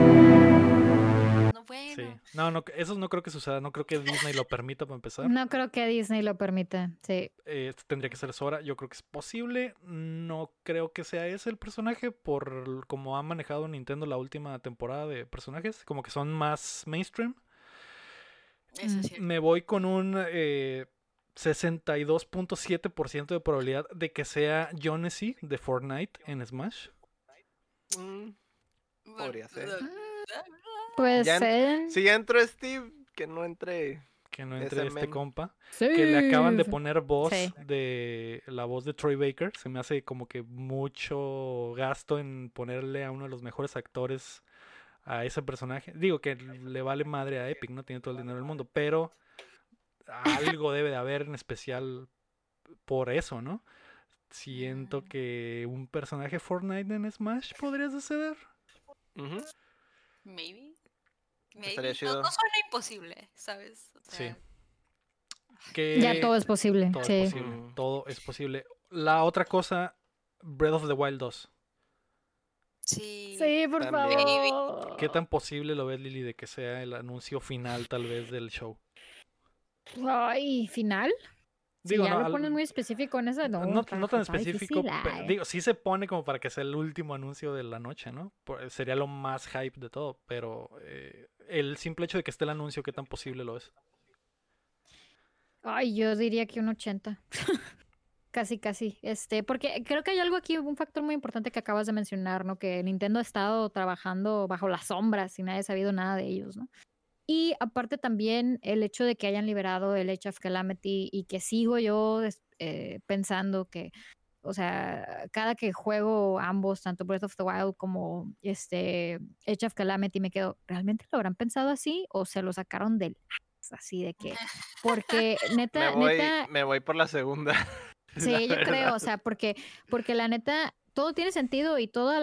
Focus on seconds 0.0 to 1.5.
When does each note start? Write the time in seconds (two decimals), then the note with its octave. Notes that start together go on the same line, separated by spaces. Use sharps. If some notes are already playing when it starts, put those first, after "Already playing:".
Already playing: G2 C3 E3 B3 E4
0.33 A2